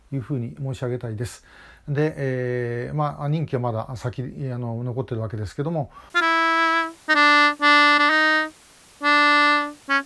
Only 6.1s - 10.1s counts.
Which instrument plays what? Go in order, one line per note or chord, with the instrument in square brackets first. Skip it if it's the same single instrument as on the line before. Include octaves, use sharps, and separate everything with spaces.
[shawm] F4
E4
D#4
D4
D4
D4
D#4
D4
C#4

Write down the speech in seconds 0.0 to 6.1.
いうふうに申し上げたいです。で、えーまあ、任期はまだ先あの残ってるわけですけども